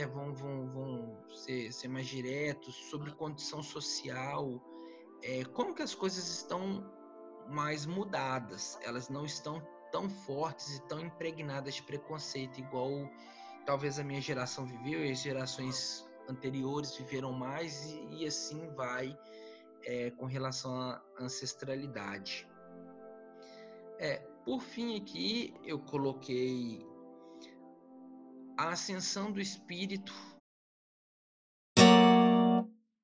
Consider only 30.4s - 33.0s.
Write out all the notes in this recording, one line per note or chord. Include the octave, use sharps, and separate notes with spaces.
F#3 A3 A#3 C#5 D5 F#5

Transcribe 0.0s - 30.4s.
Vão, vão, vão ser, ser mais diretos, sobre condição social. É, como que as coisas estão mais mudadas? Elas não estão tão fortes e tão impregnadas de preconceito, igual talvez a minha geração viveu e as gerações anteriores viveram mais, e, e assim vai é, com relação à ancestralidade. É, por fim, aqui eu coloquei a ascensão do espírito